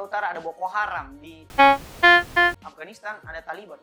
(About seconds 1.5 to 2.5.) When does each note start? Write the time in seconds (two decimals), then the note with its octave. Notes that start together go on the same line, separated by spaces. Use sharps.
1.58 C#4
2.03 F4
2.36 F4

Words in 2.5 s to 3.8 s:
Afghanistan ada Taliban.